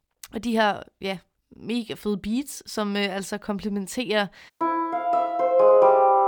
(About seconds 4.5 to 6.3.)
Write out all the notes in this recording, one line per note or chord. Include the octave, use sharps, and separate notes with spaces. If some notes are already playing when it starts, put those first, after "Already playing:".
E4
F5
E5
C5
G#3
G3